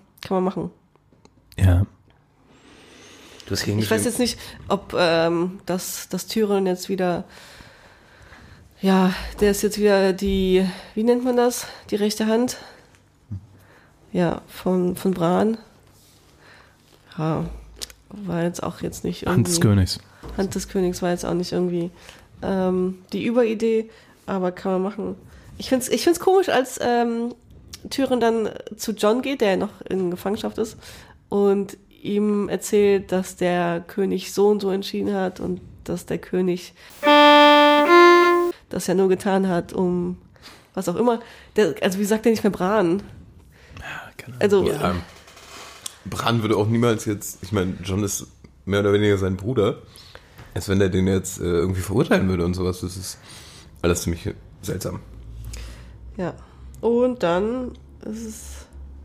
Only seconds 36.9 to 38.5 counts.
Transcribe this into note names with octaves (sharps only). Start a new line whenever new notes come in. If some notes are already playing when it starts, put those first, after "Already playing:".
D4
F4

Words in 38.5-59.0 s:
das ja nur getan hat, um was auch immer. Der, also wie sagt er nicht mehr Bran? Also Ja, Bran würde auch niemals jetzt, ich meine, John ist mehr oder weniger sein Bruder, als wenn er den jetzt äh, irgendwie verurteilen würde und sowas. Das ist alles ziemlich seltsam. ja. Und dann ist es